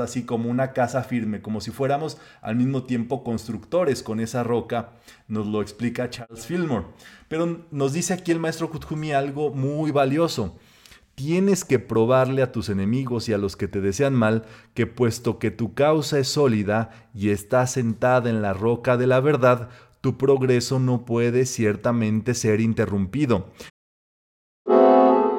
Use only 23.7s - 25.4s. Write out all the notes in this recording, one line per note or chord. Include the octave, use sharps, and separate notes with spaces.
A3 B3 C4 F#4 G#4 A4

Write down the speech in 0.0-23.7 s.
así, como una casa firme, como si fuéramos al mismo tiempo constructores con esa roca, nos lo explica Charles Fillmore. Pero nos dice aquí el maestro Kuthumi algo muy valioso. Tienes que probarle a tus enemigos y a los que te desean mal que puesto que tu causa es sólida y está sentada en la roca de la verdad, tu progreso no puede ciertamente ser interrumpido,